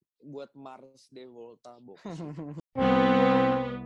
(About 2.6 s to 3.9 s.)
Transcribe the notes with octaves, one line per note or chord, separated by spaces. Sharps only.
C2 B3 C4